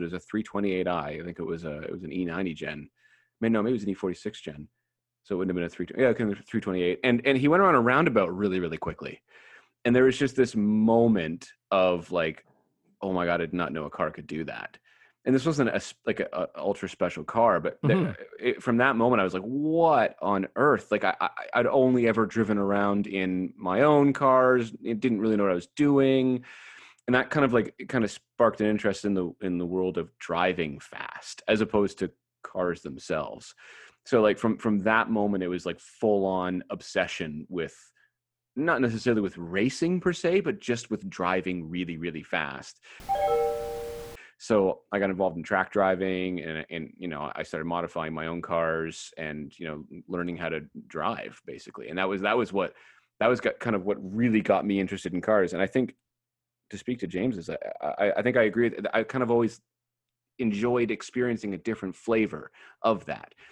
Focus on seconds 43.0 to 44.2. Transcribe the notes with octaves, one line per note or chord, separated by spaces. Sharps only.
G5
D5
G5
A#4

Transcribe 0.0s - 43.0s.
It was a 328i. I think it was a it was an E90 gen. Maybe no, maybe it was an E46 gen. So it wouldn't have been a three. Yeah, it could have been 328. And and he went around a roundabout really really quickly, and there was just this moment of like, oh my god, I did not know a car could do that. And this wasn't a like a, a ultra special car, but th- Mhm. it, from that moment, I was like, what on earth? Like I, I I'd only ever driven around in my own cars. It didn't really know what I was doing and that kind of like it kind of sparked an interest in the in the world of driving fast as opposed to cars themselves so like from from that moment it was like full on obsession with not necessarily with racing per se but just with driving really really fast